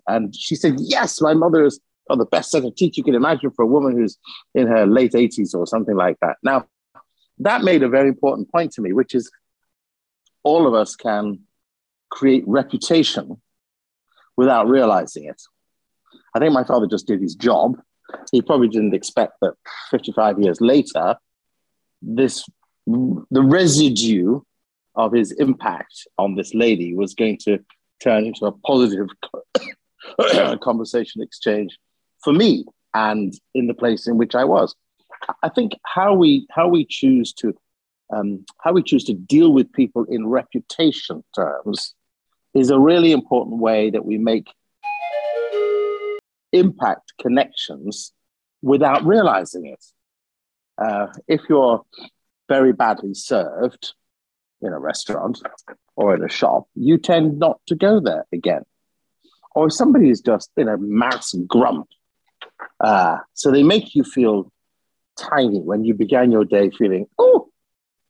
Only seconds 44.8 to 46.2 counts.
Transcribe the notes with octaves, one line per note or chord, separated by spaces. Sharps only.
G#5
F5
D5
D5
A#4
G#4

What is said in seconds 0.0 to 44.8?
And she said, Yes, my mother is or the best set of teeth you can imagine for a woman who's in her late 80s or something like that. Now, that made a very important point to me, which is all of us can create reputation without realizing it. I think my father just did his job. He probably didn't expect that 55 years later, this the residue of his impact on this lady was going to turn into a positive conversation exchange for me and in the place in which I was. I think how we how we choose to um, how we choose to deal with people in reputation terms is a really important way that we make